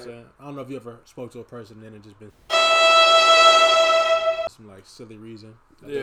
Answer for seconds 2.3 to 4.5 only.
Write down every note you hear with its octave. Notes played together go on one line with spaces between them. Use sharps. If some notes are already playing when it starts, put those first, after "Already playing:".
E5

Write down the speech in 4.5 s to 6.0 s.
some like silly reason that Yeah.